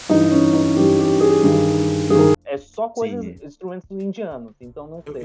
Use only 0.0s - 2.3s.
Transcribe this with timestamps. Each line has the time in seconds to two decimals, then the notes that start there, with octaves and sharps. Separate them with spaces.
0.09 G2 E3 D#4
0.32 C#4
0.53 D#4
0.76 G2 E3 G4
0.99 G4
1.20 G#4
1.43 G2 D#3
2.09 G2 G#4
2.15 D#3 A#4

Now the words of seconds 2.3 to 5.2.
é só coisas, Sim. instrumentos indianos. Então não Eu, sei.